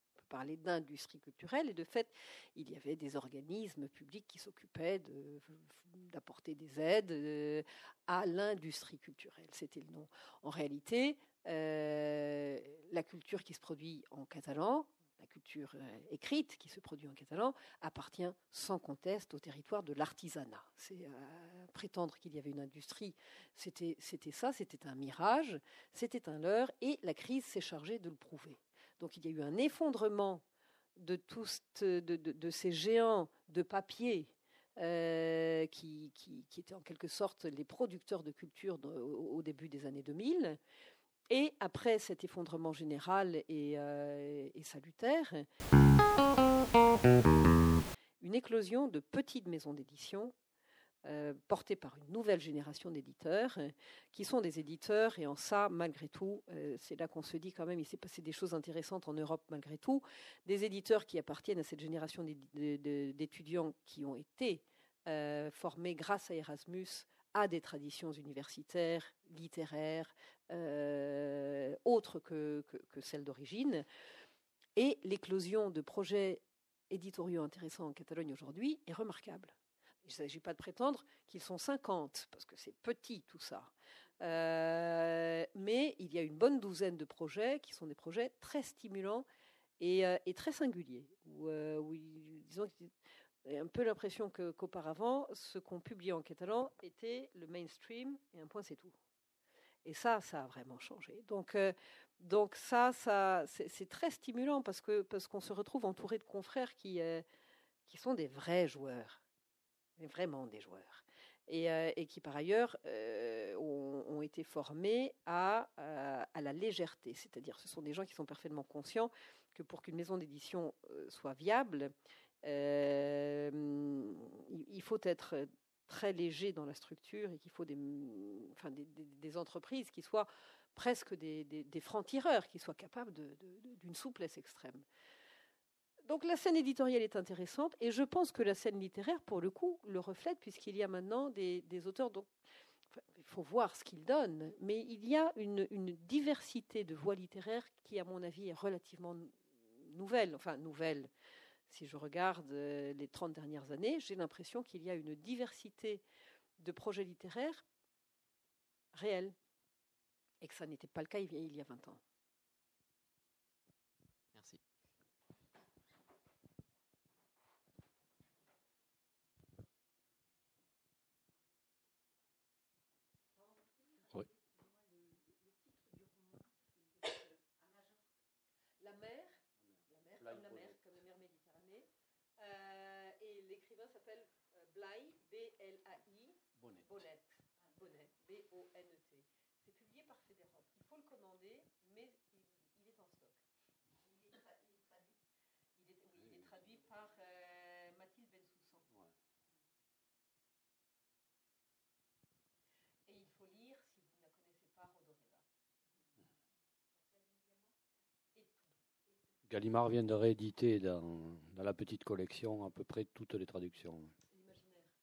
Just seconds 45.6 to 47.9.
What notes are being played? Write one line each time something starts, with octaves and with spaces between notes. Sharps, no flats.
C#2
G#4
C#4
C4
A#3
B2
D#2
E2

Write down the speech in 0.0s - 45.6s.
Parler d'industrie culturelle et de fait, il y avait des organismes publics qui s'occupaient d'apporter des aides euh, à l'industrie culturelle. C'était le nom. En réalité, euh, la culture qui se produit en catalan, la culture euh, écrite qui se produit en catalan, appartient sans conteste au territoire de l'artisanat. C'est prétendre qu'il y avait une industrie, c'était ça, c'était un mirage, c'était un leurre, et la crise s'est chargée de le prouver. Donc il y a eu un effondrement de, tous, de, ces géants de papier euh, qui, étaient en quelque sorte les producteurs de culture au début des années 2000. Et après cet effondrement général euh, et, salutaire,